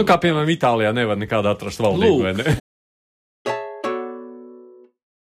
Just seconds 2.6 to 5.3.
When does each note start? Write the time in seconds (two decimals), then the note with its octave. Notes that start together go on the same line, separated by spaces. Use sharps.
3.46 G#4 C#5 E5 F#5 A5
3.84 B3 F#4 A4 C#5 D5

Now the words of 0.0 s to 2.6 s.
Nu, kā piemēram, Itālijā nevar nekādā atrast valdību. Lūk, ne?